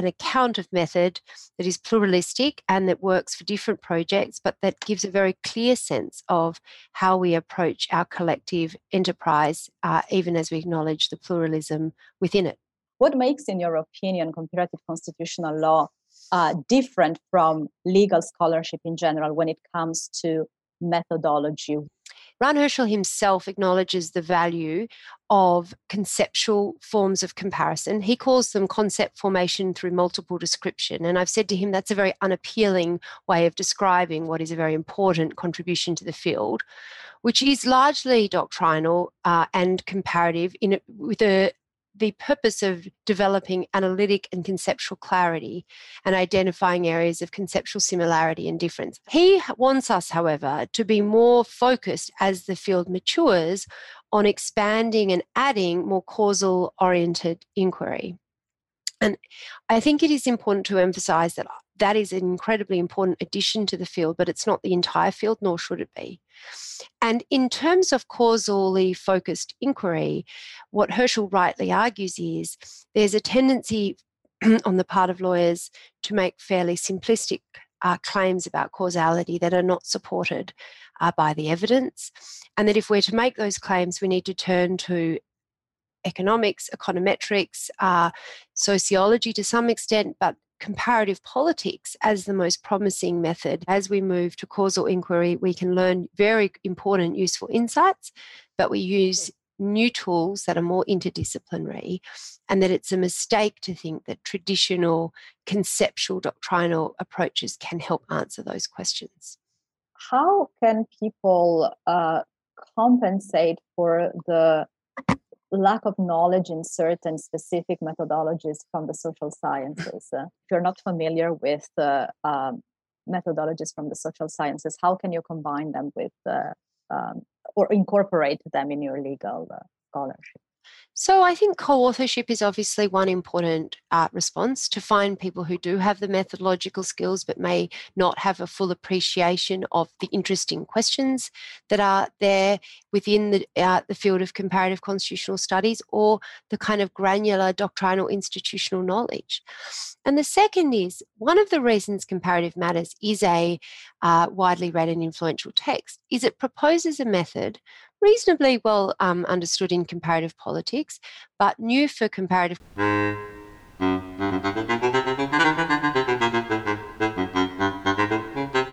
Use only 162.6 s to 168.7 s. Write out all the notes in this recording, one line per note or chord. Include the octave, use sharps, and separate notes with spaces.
G#2
F#2
G2
F#2
G2
A2
A#2
B2
C3
C3
C#3
D3
E3
D#3
E3
D3
D3
C3
B2
A#2
A#2
A2
G#2
A2
F#2
F#2
G2
G2
G#2
A2
C#3
C3